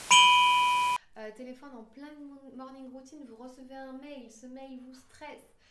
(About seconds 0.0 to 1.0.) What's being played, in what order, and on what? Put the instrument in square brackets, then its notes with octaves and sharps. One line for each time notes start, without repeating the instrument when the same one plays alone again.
[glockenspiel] B5 D7 D#7 F#7 G7